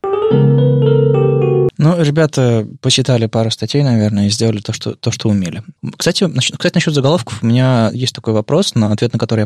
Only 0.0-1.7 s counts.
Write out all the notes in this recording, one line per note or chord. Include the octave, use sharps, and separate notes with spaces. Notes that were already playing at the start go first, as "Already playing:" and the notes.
G4
G#4
A4
C#3 E3 G#3 B3 A#4
B4
A4
A#4
G4
F#4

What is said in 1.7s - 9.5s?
Ну, ребята почитали пару статей, наверное, и сделали то, что, то, что умели. Кстати, насчет, кстати, насчет заголовков у меня есть такой вопрос, но ответ на который я